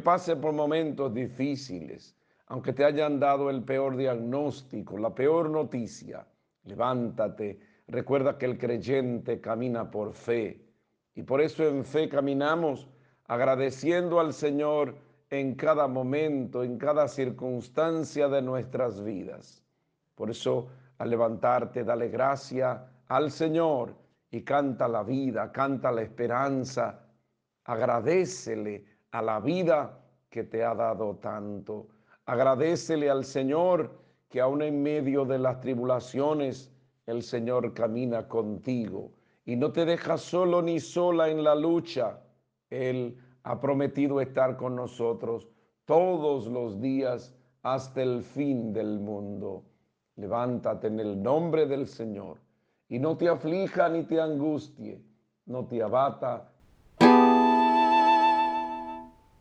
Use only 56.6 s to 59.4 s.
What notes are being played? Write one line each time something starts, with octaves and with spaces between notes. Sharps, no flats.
B3 E4 G4 G#4 A5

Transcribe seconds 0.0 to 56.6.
pase por momentos difíciles, aunque te hayan dado el peor diagnóstico, la peor noticia, levántate, recuerda que el creyente camina por fe. Y por eso en fe caminamos agradeciendo al Señor en cada momento, en cada circunstancia de nuestras vidas. Por eso, al levantarte, dale gracia al Señor y canta la vida, canta la esperanza, agradecele a la vida que te ha dado tanto. Agradecele al Señor que aún en medio de las tribulaciones el Señor camina contigo y no te deja solo ni sola en la lucha él ha prometido estar con nosotros todos los días hasta el fin del mundo. Levántate en el nombre del Señor y no te aflija ni te angustie, no te abata